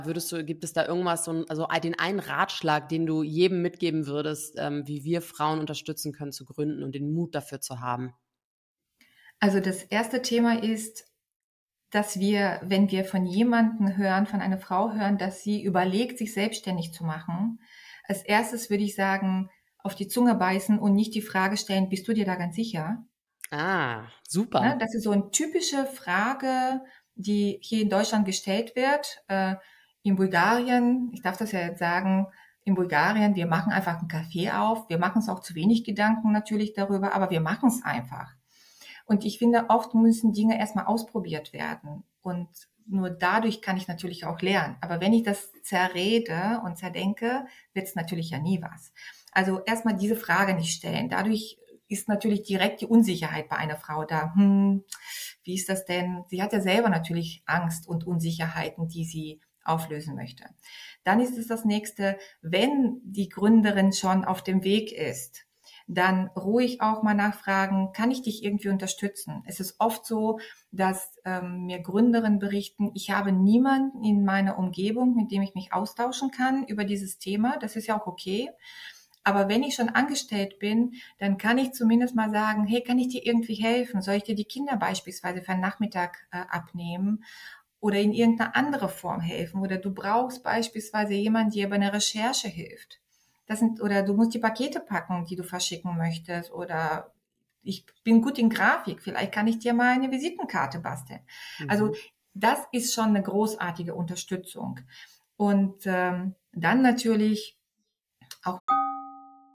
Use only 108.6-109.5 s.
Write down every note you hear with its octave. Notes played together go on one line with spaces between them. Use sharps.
C#4 G5 D#6